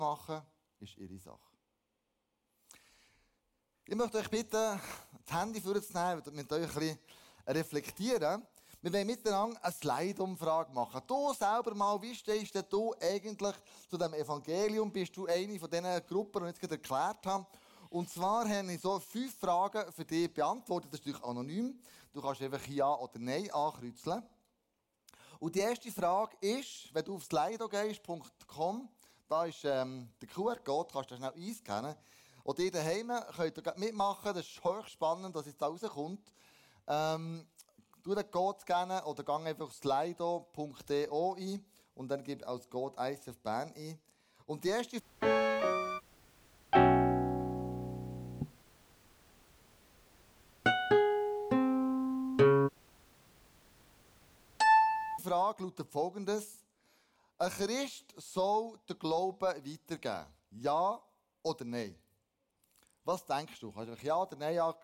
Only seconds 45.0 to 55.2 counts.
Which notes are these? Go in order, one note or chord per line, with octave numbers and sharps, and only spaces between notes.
A3 A4 C#5 G#5
F#3 D#5 D6
B1 C#4 F#4 E5 G5
F#5
G#4
C4
C#3
A5